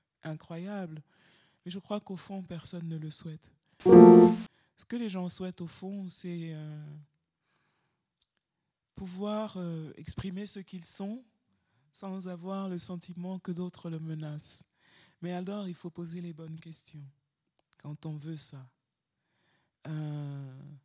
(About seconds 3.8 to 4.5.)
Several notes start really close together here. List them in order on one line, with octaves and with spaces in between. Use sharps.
F#3 A#3 F3 A3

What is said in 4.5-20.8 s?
Ce que les gens souhaitent, au fond, c'est euh, pouvoir exprimer ce qu'ils sont sans avoir le sentiment que d'autres le menacent. Mais alors, il faut poser les bonnes questions quand on veut ça.